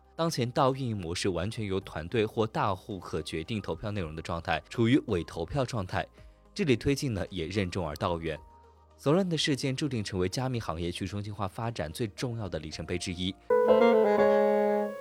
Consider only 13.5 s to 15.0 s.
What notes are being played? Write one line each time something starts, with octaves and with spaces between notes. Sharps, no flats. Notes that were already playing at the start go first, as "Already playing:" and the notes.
Already playing: A4 B4
A3 C5
A#3
A3
G#3
G#3 C#5